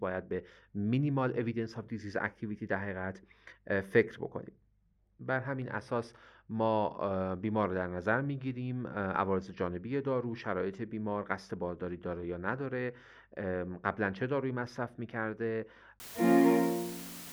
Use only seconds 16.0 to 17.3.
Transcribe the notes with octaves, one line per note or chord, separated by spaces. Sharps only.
F3 A#3 C#4 F4 A#4